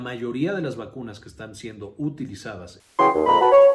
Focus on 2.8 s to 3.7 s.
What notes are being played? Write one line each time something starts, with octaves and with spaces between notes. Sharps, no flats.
C#3 E3 F#3 G#4 G5 C6
D#2
F2 A#2 G#3 C4 A#5 B5
F#4 B4 A5 B5
C#5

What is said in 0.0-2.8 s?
mayoría de las vacunas que están siendo utilizadas